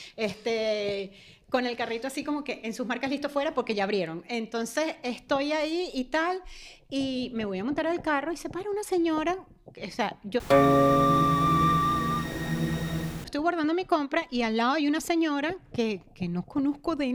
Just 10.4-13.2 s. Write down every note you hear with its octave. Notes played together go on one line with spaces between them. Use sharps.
D#2 C#3 E3 D6 A#6